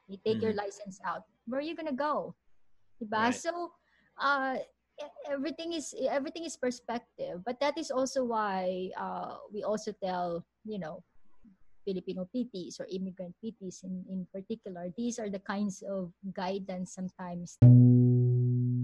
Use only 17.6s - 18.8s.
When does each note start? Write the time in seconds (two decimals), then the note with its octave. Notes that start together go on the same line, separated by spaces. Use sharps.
17.62 B2